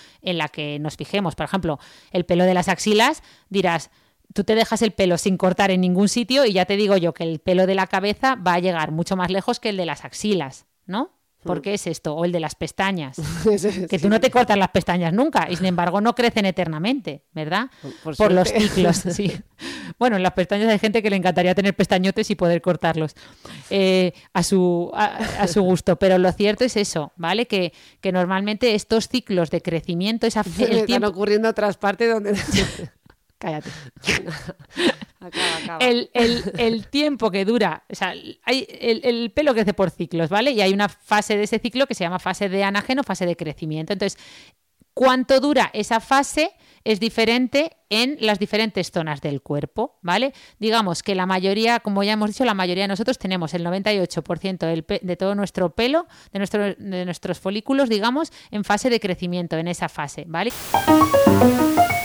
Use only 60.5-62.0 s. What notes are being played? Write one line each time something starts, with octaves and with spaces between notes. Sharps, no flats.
G5
D#4
C#6
C#5
G2
B3
D#4
F5
C#7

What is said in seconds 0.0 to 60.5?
en la que nos fijemos. Por ejemplo, el pelo de las axilas, dirás, tú te dejas el pelo sin cortar en ningún sitio y ya te digo yo que el pelo de la cabeza va a llegar mucho más lejos que el de las axilas, ¿no? ¿Por qué es esto? O el de las pestañas. Que tú no te cortas las pestañas nunca y sin embargo no crecen eternamente, ¿verdad? Por Por los ciclos, sí. Bueno, en las pestañas hay gente que le encantaría tener pestañotes y poder cortarlos eh, a, su, a, a su gusto, pero lo cierto es eso, ¿vale? Que, que normalmente estos ciclos de crecimiento, esa, el están tiempo... ocurriendo otras partes donde... Cállate. El, el- el tiempo que dura, o sea, hay, el, el pelo crece por ciclos, ¿vale? Y hay una fase de ese ciclo que se llama fase de anageno, fase de crecimiento. Entonces, cuánto dura esa fase es diferente en las diferentes zonas del cuerpo, ¿vale? Digamos que la mayoría, como ya hemos dicho, la mayoría de nosotros tenemos el 98% del de todo nuestro pelo, de, nuestro- de nuestros folículos, digamos, en fase de crecimiento, en esa fase, ¿vale?